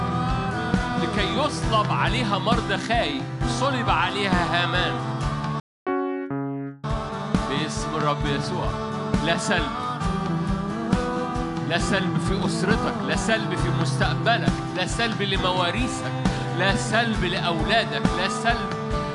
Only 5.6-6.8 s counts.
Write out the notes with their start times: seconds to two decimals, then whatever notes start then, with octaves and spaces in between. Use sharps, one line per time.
5.87 C#4 F#4
6.30 C#3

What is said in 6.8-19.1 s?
باسم الرب يسوع لا سلب. لا سلب في أسرتك لا سلب في مستقبلك لا سلب لمواريثك لا سلب لأولادك لا سلب